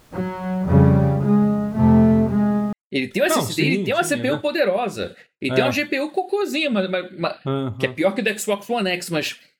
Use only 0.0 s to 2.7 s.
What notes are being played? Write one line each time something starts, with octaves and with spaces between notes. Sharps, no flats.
F#3
F2 C#3 G3
G#3
F2 C3 A3
G#3